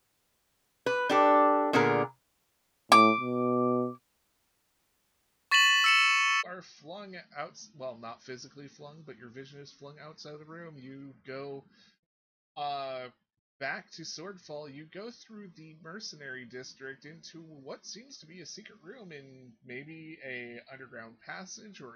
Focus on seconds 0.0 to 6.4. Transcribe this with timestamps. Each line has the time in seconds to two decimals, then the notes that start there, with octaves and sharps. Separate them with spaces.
0.86 B4
1.09 D4 G4 A4
1.73 A#2 D3 B3 G#4 A#4
2.92 A2 D6
3.20 B2
5.51 C#6 A6 B6 D#7 E7 F#7
5.84 E6 C#7 E7